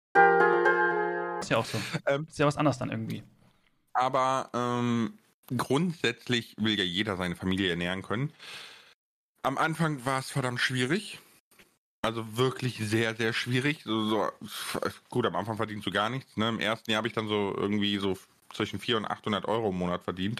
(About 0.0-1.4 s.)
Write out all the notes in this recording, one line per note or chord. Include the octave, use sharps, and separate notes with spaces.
F3 G4 A#4
F4 G#4
F3
G#4 C5
F3